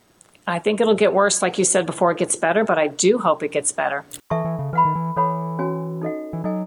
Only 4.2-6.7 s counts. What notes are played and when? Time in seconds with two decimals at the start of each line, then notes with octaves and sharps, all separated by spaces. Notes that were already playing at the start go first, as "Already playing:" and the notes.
4.30 E3 A4 E5 A5 C#6
4.45 E3
4.59 C#3
4.73 E3 B4 F#5 B5
4.85 D#3
4.95 E3
5.16 E3 A4 C#5 F#5 B5
5.59 C#4 F#4 C#5 G#5
6.02 D#4 A4 D#5 F#5
6.33 E3
6.44 F#3 D#4 A4 D#5 G#5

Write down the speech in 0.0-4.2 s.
I think it'll get worse, like you said before it gets better, but I do hope it gets better.